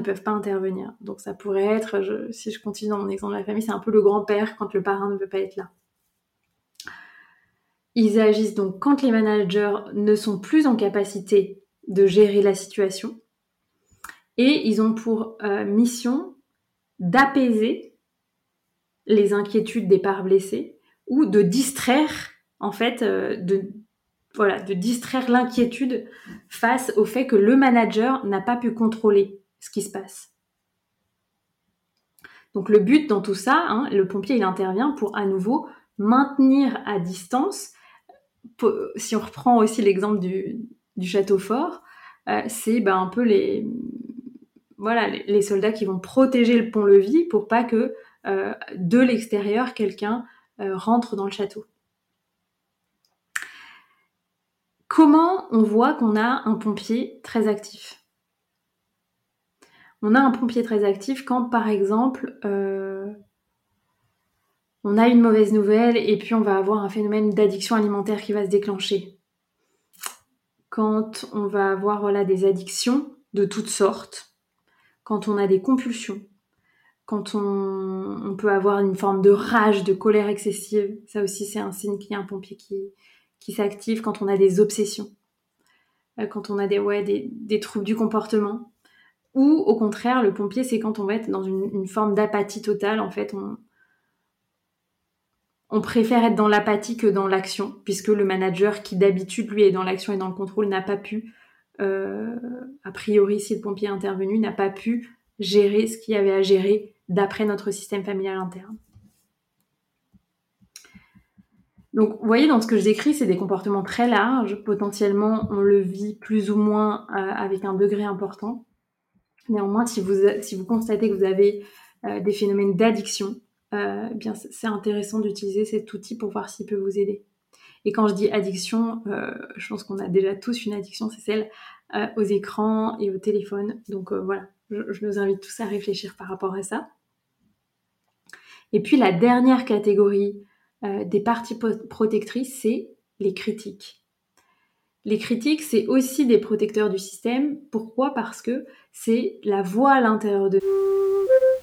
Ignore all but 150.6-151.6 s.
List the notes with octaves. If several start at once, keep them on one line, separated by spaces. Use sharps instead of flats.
G4
C5
C5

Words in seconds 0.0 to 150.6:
peuvent pas intervenir. Donc ça pourrait être, si je continue dans mon exemple de la famille, c'est un peu le grand-père quand le parrain ne veut pas être là. Ils agissent donc quand les managers ne sont plus en capacité de gérer la situation et ils ont pour euh, mission d'apaiser les inquiétudes des parts blessées ou de distraire en fait euh, de voilà de distraire l'inquiétude face au fait que le manager n'a pas pu contrôler ce qui se passe. Donc le but dans tout ça, hein, le pompier il intervient pour à nouveau maintenir à distance. Si on reprend aussi l'exemple du, château fort, euh, c'est ben, un peu les, voilà, les soldats qui vont protéger le pont-levis pour pas que euh, de l'extérieur quelqu'un euh, rentre dans le château. Comment on voit qu'on a un pompier très actif? On a un pompier très actif quand, par exemple, on a une mauvaise nouvelle et puis on va avoir un phénomène d'addiction alimentaire qui va se déclencher. Quand on va avoir voilà, des addictions de toutes sortes, quand on a des compulsions, quand on, peut avoir une forme de rage, de colère excessive, ça aussi c'est un signe qu'il y a un pompier qui, qui s'active, quand on a des obsessions, euh, quand on a des, troubles du comportement, ou au contraire, le pompier c'est quand on va être dans une, forme d'apathie totale, en fait on préfère être dans l'apathie que dans l'action, puisque le manager qui d'habitude lui est dans l'action et dans le contrôle n'a pas pu euh, a priori, si le pompier est intervenu, n'a pas pu gérer ce qu'il y avait à gérer d'après notre système familial interne. Donc, vous voyez, dans ce que je décris, c'est des comportements très larges. Potentiellement, on le vit plus ou moins euh, avec un degré important. Néanmoins, si vous, si vous constatez que vous avez des phénomènes d'addiction, bien c'est intéressant d'utiliser cet outil pour voir s'il peut vous aider. Et quand je dis addiction, euh, je pense qu'on a déjà tous une addiction, c'est celle euh, aux écrans et au téléphone. Donc euh, voilà, je, je, nous invite tous à réfléchir par rapport à ça. Et puis la dernière catégorie des parties protectrices, c'est les critiques. Les critiques, c'est aussi des protecteurs du système. Pourquoi? Parce que c'est la voix à l'intérieur de